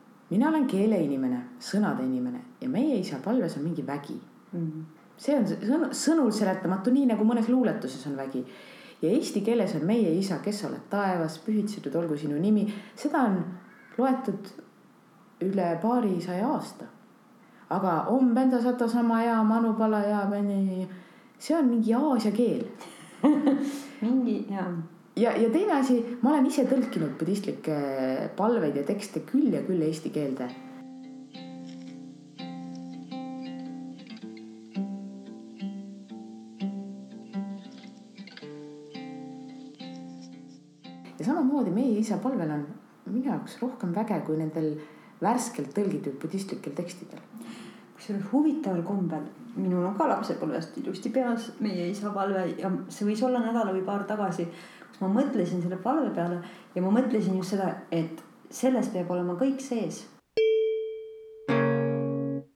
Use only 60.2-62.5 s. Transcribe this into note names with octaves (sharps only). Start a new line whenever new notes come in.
A4
C#3 A#3 C#4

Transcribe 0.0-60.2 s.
mina olen keeleinimene, sõnade inimene ja meie isa palves on mingi vägi mm. -hmm. see on sõn, sõnul seletamatu, nii nagu mõnes luuletuses on vägi ja eesti keeles on meie isa, kes oled taevas, pühitsetud olgu sinu nimi, seda on loetud üle paarisaja aasta. aga om benda sata sama ja manu pala ja see on mingi Aasia keel mingi ja. Ja, ja teine asi, ma olen ise tõlkinud budistlikke palveid ja tekste küll ja küll eesti keelde ja samamoodi meie isa palvel on minu jaoks rohkem väge kui nendel värskelt tõlgitud budistlikel tekstidel. kusjuures huvitaval kombel, minul on ka lapsepõlvest ilusti peas meie isa palve ja see võis olla nädala või paar tagasi, kus ma mõtlesin selle palve peale ja ma mõtlesin just seda, et selles peab olema kõik sees